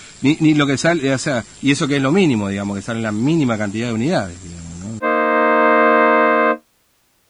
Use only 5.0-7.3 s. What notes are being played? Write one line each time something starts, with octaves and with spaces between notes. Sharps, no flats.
A#3 D#4 C5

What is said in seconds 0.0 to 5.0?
Ni, ni lo que sale, o sea, y eso que es lo mínimo, digamos, que sale la mínima cantidad de unidades, digamos, ¿no?